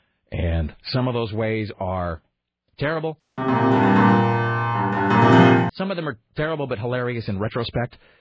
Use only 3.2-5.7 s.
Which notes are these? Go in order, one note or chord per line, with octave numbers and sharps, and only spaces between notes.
C3
A#2
C3
G2
G2
A#2
G2
G2
A#2
C3
F3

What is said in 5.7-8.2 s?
Some of them are terrible but hilarious in retrospect.